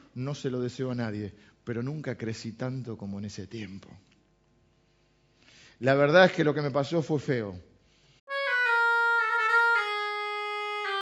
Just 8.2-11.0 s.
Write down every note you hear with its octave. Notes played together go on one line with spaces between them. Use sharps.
C#5
B4
A#4
A4
A#4
A4
A#4
G#4
G4